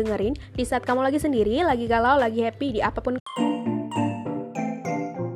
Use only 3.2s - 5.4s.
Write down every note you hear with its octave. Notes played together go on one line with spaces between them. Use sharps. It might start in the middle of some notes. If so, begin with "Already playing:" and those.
C6
E3 A#3 D4 A#5
A#2 A3 D4
A#5
A2 G3 A#3 D4 A5
C3 E3 A#3 D4
E3 A3 C4 G5
C3 E3 A#3 D4 F5
A#2 F3 C4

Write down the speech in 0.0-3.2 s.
dengerin di saat kamu lagi sendiri, lagi galau, lagi happy di apa pun